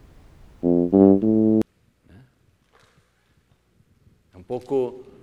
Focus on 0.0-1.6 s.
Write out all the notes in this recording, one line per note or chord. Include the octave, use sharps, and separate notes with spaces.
F2
G2
A2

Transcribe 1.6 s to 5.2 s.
Né? É um pouco